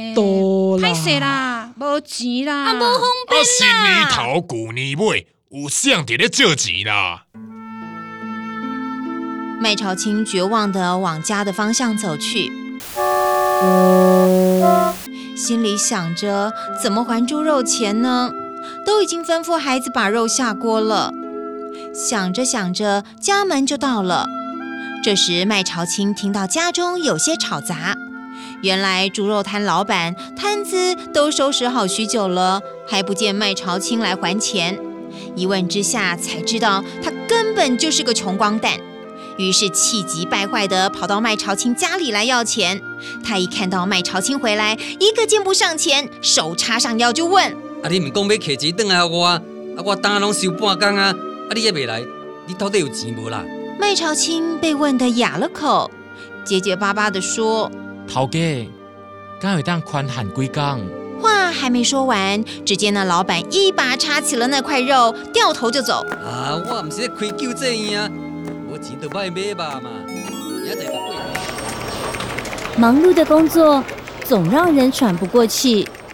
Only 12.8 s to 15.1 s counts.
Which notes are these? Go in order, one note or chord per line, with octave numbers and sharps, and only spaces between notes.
F#4 D5 G#5
F#3
F4 E5 F5